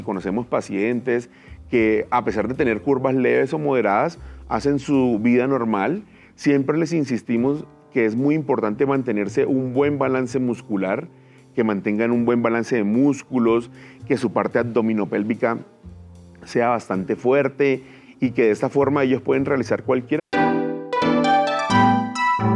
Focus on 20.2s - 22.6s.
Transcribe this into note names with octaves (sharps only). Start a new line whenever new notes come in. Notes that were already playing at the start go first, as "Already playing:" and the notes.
E3 B3 D4 G4 B4
B4
E3 B3 D4 A4 D5
D5 G5
E5 A5
D6
A2 G3 B3 G5 B5
B5 E6
A2 G3